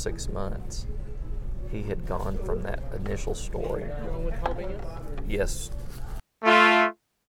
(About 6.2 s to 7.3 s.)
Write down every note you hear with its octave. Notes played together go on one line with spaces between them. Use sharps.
A3 F4